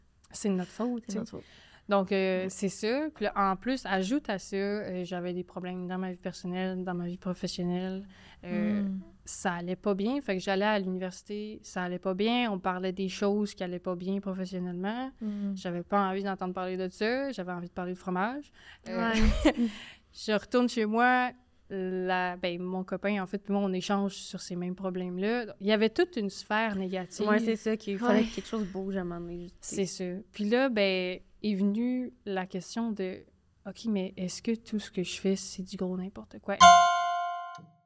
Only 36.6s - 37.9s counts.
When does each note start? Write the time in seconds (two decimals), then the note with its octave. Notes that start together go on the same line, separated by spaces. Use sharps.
36.61 F5 F#5 C6